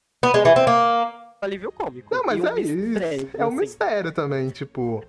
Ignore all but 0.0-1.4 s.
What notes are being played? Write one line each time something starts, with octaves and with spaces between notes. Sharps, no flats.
B3
G#3
E3
C4
A#3